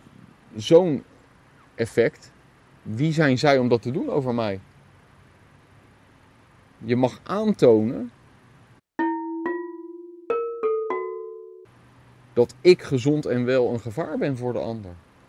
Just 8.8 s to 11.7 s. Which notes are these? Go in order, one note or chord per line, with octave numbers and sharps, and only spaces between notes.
E4
F4
A#4
A4
F#4